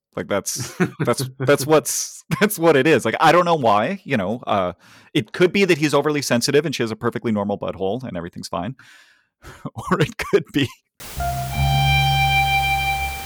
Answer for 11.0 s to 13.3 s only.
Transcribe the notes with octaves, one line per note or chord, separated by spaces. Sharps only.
C2 F5
C#2 G5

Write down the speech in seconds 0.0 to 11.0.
Like that's that's that's what's that's what it is. Like I don't know why. You know, uh, it could be that he's overly sensitive and she has a perfectly normal butthole and everything's fine, or it could be